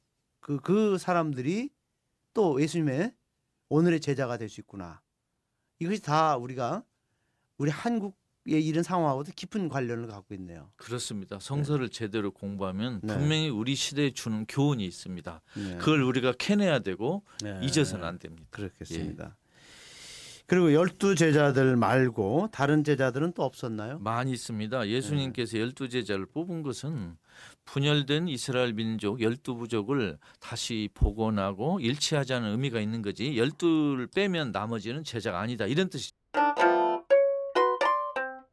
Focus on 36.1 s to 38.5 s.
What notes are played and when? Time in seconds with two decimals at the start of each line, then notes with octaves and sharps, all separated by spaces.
36.34 D#3 D4
36.57 F3 G3 A3 B3
37.10 C#5
37.55 F#4 B4 C6
37.81 D5 A#5 C6
38.16 C4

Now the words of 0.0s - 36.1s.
그, 그 사람들이 또 예수님의 오늘의 제자가 될수 있구나. 이것이 다 우리가 우리 한국의 이런 상황하고도 깊은 관련을 갖고 있네요. 그렇습니다. 성서를 제대로 공부하면 네. 분명히 우리 시대에 주는 교훈이 있습니다. 네. 그걸 우리가 캐내야 되고 네. 잊어서는 안 됩니다. 그렇겠습니다. 그리고 열두 제자들 말고 다른 제자들은 또 없었나요? 많이 있습니다. 예수님께서 열두 제자를 뽑은 것은 분열된 이스라엘 민족 열두 부족을 다시 복원하고 일치하자는 의미가 있는 거지. 열두를 빼면 나머지는 제자가 아니다. 이런 뜻이